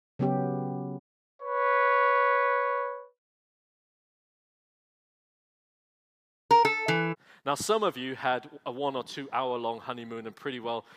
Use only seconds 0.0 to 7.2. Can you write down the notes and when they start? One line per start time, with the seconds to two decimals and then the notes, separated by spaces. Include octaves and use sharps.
0.19 C#3 F#3 B3 C#4 G4
1.42 B4 C#5
6.51 A#4
6.65 A4
6.88 E3